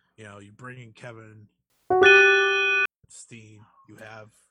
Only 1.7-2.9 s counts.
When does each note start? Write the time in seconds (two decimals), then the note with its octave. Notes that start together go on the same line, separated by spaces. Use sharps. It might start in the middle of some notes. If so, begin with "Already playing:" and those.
1.90 F#4
2.01 G4 D6 F#6 A6 D#7 G7